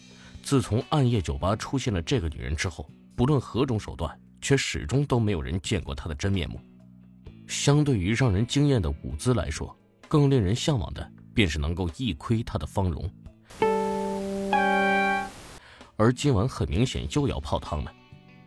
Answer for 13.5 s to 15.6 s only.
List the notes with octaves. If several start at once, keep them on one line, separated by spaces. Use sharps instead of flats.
G3 A4
C#4 G5 G#5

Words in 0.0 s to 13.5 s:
自从暗夜酒吧出现了这个女人之后，不论何种手段，却始终都没有人见过她的真面目。相对于让人惊艳的舞姿来说，更令人向往的便是能够一窥她的芳容。